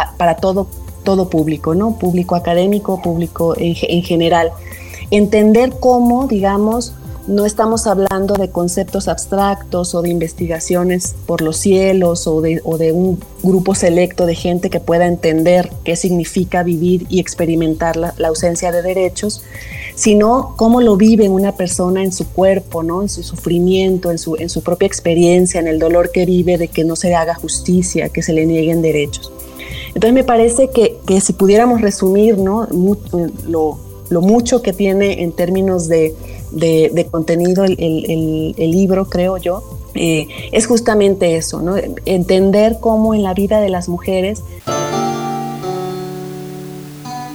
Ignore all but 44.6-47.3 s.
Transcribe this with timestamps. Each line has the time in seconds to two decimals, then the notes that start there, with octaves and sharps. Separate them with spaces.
44.67 D3 F4 A4 D5 E5
44.92 A#3 G4
45.63 F#3
47.05 B3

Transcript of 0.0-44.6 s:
para todo, todo público, ¿no? público académico, público en, en, general. Entender cómo, digamos, no estamos hablando de conceptos abstractos o de investigaciones por los cielos o de, o de un grupo selecto de gente que pueda entender qué significa vivir y experimentar la, la ausencia de derechos, sino cómo lo vive una persona en su cuerpo, ¿no? en su sufrimiento, en su, en su propia experiencia, en el dolor que vive de que no se le haga justicia, que se le nieguen derechos. Entonces me parece que, que si pudiéramos resumir ¿no? lo, lo mucho que tiene en términos de, de, contenido el, el, el, libro, creo yo, eh, es justamente eso, ¿no? entender cómo en la vida de las mujeres